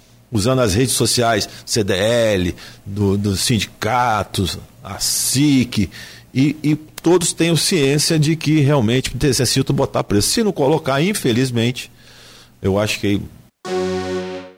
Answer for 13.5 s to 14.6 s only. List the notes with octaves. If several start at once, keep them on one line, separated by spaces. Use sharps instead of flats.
F#2 F#3 F#4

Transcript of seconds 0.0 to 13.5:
usando as redes sociais, CDL, do, dos sindicatos, a SIC, e, e, todos tenham ciência de que realmente necessito botar preço. Se não colocar, infelizmente, eu acho que